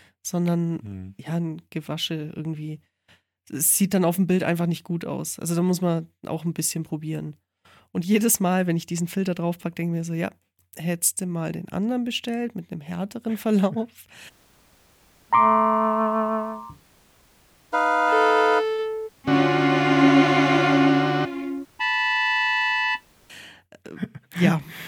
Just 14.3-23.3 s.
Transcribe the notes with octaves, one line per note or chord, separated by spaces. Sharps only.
A3 A#5 C6 D6
D#4 B4 F5
A4
D3 C#4 F4 F#4
A5 B5